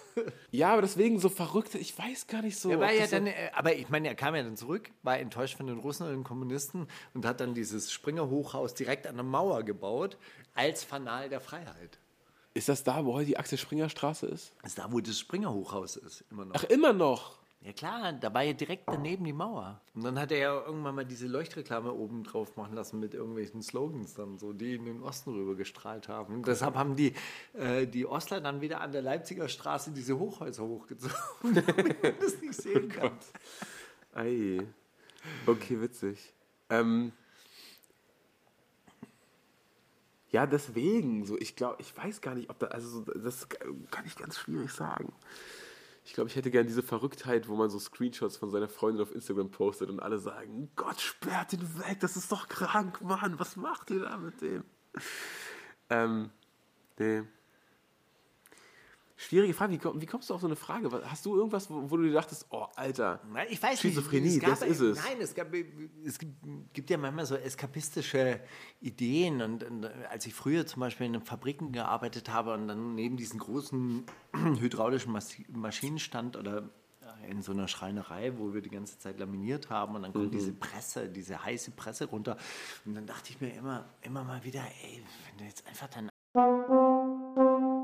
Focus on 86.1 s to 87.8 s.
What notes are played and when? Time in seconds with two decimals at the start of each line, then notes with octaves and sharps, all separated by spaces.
86.36 B3
86.70 C4
87.37 C4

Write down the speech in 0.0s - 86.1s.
ey. Ja, aber deswegen so verrückt, ich weiß gar nicht so. Er war ja dann, äh, aber ich meine, er kam ja dann zurück, war enttäuscht von den Russen und den Kommunisten und hat dann dieses Springer-Hochhaus direkt an der Mauer gebaut, als Fanal der Freiheit. ist das da, wo heute die Axel Springer Straße ist? Das ist da, wo das Springer-Hochhaus ist, immer noch. Ach, immer noch. Ja klar, da war ja direkt daneben die Mauer. Und dann hat er ja irgendwann mal diese Leuchtreklame oben drauf machen lassen mit irgendwelchen Slogans dann so, die in den Osten rüber gestrahlt haben. Und deshalb haben die, äh, die Ostler dann wieder an der Leipziger Straße diese Hochhäuser hochgezogen, damit man das nicht sehen kann. Ei. Okay, witzig. Ähm, ja, deswegen, so, ich glaube, ich weiß gar nicht, ob da, also, so, das kann ich ganz schwierig sagen. Ich glaube, ich hätte gern diese Verrücktheit, wo man so Screenshots von seiner Freundin auf Instagram postet und alle sagen, Gott, sperrt ihn weg, das ist doch krank, Mann, was macht ihr da mit dem? Ähm, nee. Schwierige Frage, wie, komm- wie kommst du auf so eine Frage? Hast du irgendwas, wo, wo du dir dachtest, oh, Alter, Ich weiß Schizophrenie, nicht. es das ist es. Nein, es, gab, es gibt, ja manchmal so eskapistische Ideen. Und, und als ich früher zum Beispiel in den Fabriken gearbeitet habe und dann neben diesen großen hydraulischen Mas Maschinen stand oder in so einer Schreinerei, wo wir die ganze Zeit laminiert haben und dann kommt diese Presse, diese heiße Presse runter. Und dann dachte ich mir immer, immer mal wieder, ey, wenn du jetzt einfach deinen